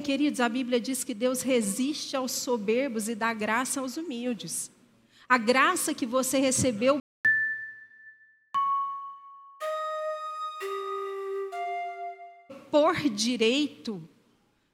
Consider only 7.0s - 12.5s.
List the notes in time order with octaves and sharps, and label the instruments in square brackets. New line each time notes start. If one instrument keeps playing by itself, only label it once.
[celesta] A6
C#6
[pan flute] D#5 [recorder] D#6
[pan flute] G4
[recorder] F5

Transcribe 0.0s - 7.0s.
Queridos, a Bíblia diz que Deus resiste aos soberbos e dá graça aos humildes. A graça que você recebeu